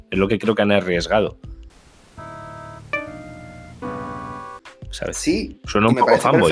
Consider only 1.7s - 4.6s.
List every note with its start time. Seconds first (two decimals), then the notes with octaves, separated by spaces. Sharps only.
2.17 D1 F2 G#2 D#4 E4
2.93 D4 D#4 D5
3.07 E1 A#1 F5
3.82 C#2 G2 B3 G4 B4 C#5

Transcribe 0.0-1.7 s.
Es lo que creo que han arriesgado.